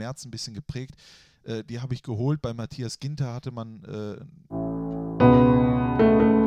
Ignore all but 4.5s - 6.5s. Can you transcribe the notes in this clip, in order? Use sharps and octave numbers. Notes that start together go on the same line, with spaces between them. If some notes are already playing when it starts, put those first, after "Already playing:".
Already playing: A1 A2 E3
C#2 B2 B3
A3
A3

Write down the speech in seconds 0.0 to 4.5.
März ein bisschen geprägt. Äh, die habe ich geholt. Bei Matthias Ginter hatte man, äh,